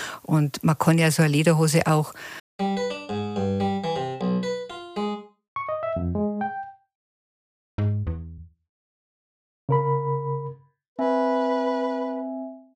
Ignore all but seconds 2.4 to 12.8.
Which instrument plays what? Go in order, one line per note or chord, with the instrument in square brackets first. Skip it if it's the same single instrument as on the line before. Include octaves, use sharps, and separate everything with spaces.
[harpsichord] G3
B4
D4
G#2
G2
G3
E3
C3
B1
B4
F4
G#3
[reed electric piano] C#6
D#5
E5
F2
G#3
G5
[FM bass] G#2
E2
[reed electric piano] C#3 A#4 B5
[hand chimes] C4 E5 G#5 [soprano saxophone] B4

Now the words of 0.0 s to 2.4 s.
Und man kann ja so eine Lederhose auch